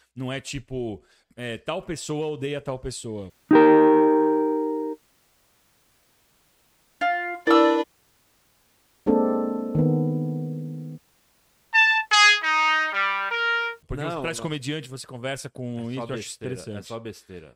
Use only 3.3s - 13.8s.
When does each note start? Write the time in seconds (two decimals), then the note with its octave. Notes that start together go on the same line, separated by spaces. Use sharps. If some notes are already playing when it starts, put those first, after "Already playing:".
3.51 D#4 G4 A#4
7.01 F4
7.47 D4 E4 A#4 B4 D5 E6
9.06 G#3 A#3 C4 D4 A4
9.75 D#3 B3
11.74 A5
12.12 G#4
12.42 D#4
12.93 G3
13.31 A#4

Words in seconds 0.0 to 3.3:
Não é tipo, é, tal pessoa odeia tal pessoa.